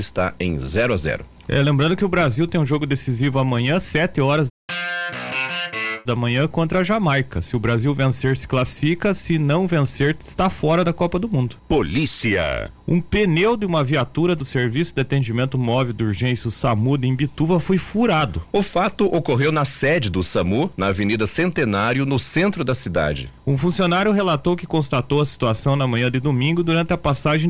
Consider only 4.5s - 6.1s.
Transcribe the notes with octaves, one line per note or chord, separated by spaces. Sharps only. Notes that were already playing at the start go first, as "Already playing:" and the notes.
F3
B1
C3
F3
A2